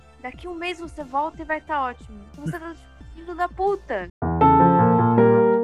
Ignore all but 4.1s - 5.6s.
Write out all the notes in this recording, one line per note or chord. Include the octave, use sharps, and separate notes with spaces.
E2
C#3 A4
F3
A#2
A#2
G3 A#4
A#3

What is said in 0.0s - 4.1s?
Daqui um mês você volta e vai estar ótimo. E você tá tipo, filho da puta.